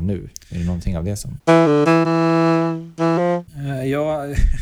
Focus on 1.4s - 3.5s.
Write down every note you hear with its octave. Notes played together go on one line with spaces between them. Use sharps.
E3
D3
E3
E3
E3
F3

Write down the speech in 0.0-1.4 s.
nu. Är det någonting av det som...